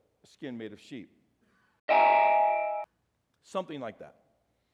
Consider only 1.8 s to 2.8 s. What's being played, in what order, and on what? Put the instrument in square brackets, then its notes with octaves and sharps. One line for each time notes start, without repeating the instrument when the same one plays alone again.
[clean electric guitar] D#5 E5 G5 G#5 A#5